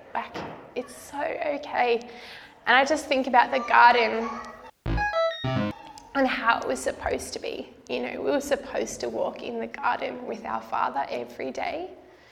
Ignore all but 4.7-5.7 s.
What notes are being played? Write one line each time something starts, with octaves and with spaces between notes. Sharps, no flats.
A1
G#5
E5
A#6
C3
G#2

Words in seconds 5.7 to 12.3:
and how it was supposed to be. You know, we were supposed to walk in the garden with our Father every day.